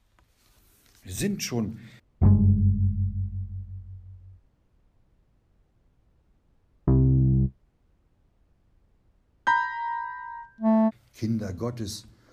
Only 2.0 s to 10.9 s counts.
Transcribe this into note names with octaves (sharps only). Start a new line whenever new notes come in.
F#1 G2 A#2 G#3
C2
A#5 B5 G6
A3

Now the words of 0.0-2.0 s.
Wir sind schon